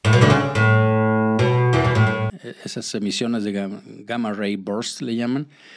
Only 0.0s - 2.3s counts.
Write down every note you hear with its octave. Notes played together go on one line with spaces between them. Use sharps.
A2
B2
D2 D3
C#3
A2
B2
E2 E3
B2
A2
A2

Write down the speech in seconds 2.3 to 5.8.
esas emisiones de gamma, ray burst, le llaman,